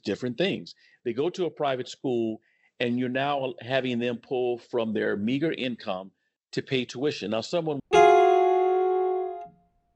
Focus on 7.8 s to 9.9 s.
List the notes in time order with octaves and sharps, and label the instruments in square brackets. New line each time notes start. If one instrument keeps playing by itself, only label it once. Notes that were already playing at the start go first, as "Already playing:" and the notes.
[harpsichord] F4 G#4 [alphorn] F#4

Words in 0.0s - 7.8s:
different things. They go to a private school, and you're now having them pull from their meager income to pay tuition. Now, someone